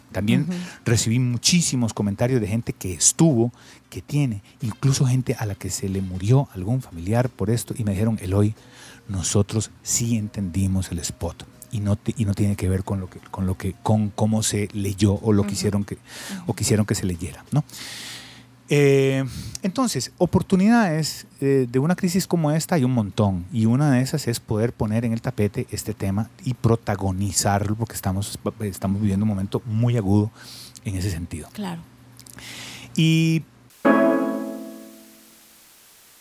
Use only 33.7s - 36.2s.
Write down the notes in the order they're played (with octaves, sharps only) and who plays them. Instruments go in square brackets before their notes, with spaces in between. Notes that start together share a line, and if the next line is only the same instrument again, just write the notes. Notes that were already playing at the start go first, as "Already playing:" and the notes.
[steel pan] A3 C4 C#4 E4 C#5 G#5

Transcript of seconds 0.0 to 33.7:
También recibí muchísimos comentarios de gente que estuvo, que tiene, incluso gente a la que se le murió algún familiar por esto y me dijeron, Eloy, nosotros sí entendimos el spot y no, y no tiene que ver con lo que, con lo que, con cómo se leyó o lo quisieron que, o quisieron que se leyera, ¿no? Eh, entonces, oportunidades eh, de una crisis como esta hay un montón y una de esas es poder poner en el tapete este tema y protagonizarlo porque estamos, estamos viviendo un momento muy agudo en ese sentido. Claro. Y